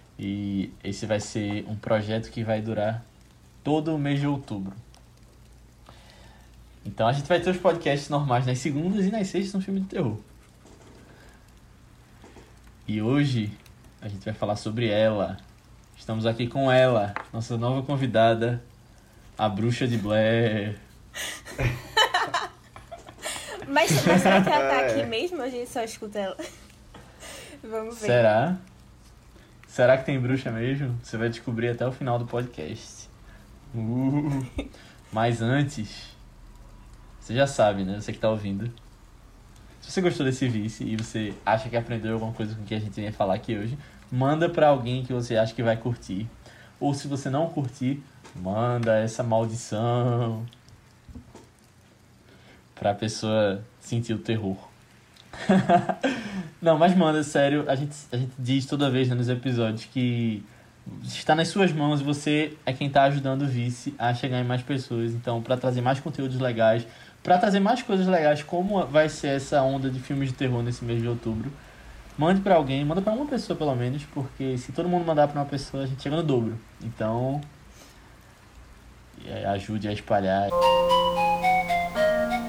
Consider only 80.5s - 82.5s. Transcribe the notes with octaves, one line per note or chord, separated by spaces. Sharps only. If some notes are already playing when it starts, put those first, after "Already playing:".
Already playing: F3
A#5
B5
G#5
F#5
F5
A#3 D#5
F#5